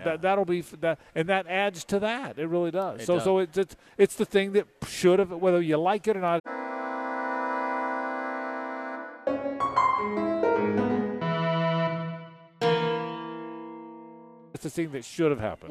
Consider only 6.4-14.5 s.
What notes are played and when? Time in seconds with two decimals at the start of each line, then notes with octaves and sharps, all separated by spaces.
6.46 A#3 C4 D4 E4 B4
9.27 C#4
9.60 C#6
9.76 C6
9.98 G#3
10.17 E4
10.43 A#4
10.56 G#2
10.77 B3
10.90 G#3
11.21 E3
12.61 E3 A#3